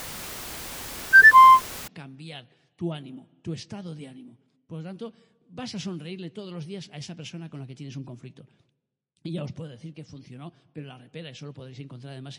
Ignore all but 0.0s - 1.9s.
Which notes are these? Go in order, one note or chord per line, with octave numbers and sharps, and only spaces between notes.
G6
A6
C6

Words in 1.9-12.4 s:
cambiar tu ánimo, tu estado de ánimo. Por lo tanto, vas a sonreírle todos los días a esa persona con la que tienes un conflicto. Y ya os puedo decir que funcionó, pero la repera, eso lo podréis encontrar además